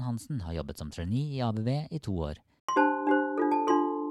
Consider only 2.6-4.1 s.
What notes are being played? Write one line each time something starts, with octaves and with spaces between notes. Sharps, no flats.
C6
D4 G4 C5 A5
D4 G4 C5
D4 F4 A4
A5
D4 F4 A4 C6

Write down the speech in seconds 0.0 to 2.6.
Hansen har jobbet som trainee i ABV i to år.